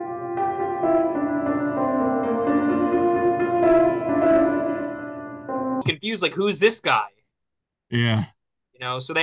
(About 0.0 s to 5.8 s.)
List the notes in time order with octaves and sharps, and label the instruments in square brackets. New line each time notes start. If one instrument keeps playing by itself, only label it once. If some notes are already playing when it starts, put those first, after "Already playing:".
Already playing: [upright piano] F4 G4
G4
F4
E4
D4
D4
C4
A#3
A#3
D4
F4
F4
F4
F4
E4
D4
E4
D4
C4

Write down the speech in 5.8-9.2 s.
confused, like who's this guy? yeah. You know, so they